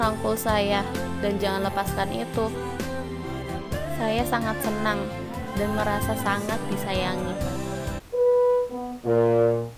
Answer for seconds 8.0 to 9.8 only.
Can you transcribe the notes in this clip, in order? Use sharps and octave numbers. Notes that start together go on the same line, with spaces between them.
B4
B3
A#2